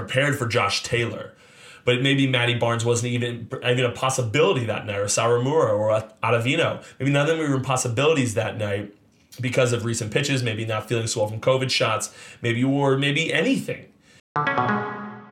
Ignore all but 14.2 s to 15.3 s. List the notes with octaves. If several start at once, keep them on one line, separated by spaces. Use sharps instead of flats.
D3
C#4
B2
G#3